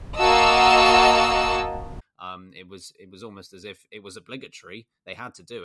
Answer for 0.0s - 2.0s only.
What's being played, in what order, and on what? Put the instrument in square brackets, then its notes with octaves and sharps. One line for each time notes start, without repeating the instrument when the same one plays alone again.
[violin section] A#3 F#4 D#5 A5 E6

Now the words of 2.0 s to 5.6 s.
Um, it was it was almost as if it was obligatory; they had to do